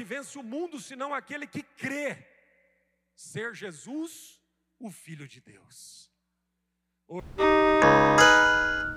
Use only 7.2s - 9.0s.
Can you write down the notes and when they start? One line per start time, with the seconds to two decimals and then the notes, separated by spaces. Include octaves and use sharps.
7.38 D#4 G4
7.82 C#2 B5
8.18 G#4 B4 F6 F#6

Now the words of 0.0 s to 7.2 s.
vence o mundo, senão aquele que crê ser Jesus o Filho de Deus. Oh,